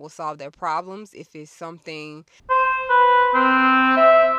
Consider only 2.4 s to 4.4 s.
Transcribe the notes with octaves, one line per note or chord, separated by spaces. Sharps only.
C5
B4
C4
E5